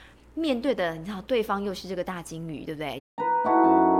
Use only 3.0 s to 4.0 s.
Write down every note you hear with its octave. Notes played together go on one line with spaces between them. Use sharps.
B4 A#5
D#4 E4 F#4 A4
F#2 A5